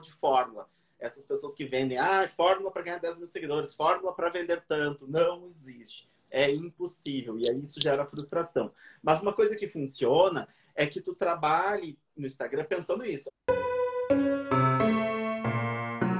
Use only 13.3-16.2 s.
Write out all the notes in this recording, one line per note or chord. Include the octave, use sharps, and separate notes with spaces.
B4
C#4
C3
A3
A#2
F#3